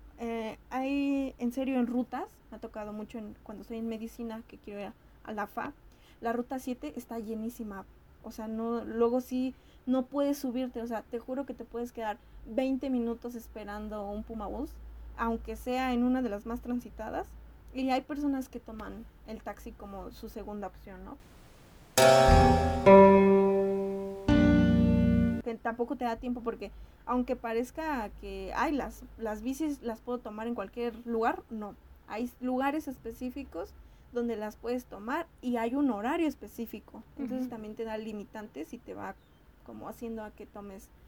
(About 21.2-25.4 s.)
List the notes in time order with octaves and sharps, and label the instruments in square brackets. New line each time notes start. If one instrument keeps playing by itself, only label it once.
[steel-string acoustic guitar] C3 A#3 C#4
[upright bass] E2 B3
[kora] G3
[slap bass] A#1 F2 G3 [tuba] A#3 [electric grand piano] D4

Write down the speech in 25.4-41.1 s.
Que tampoco te da tiempo porque aunque parezca que hay las, las bicis las puedo tomar en cualquier lugar, no. Hay lugares específicos donde las puedes tomar y hay un horario específico. Entonces uh -huh. también te da limitantes y te va como haciendo a que tomes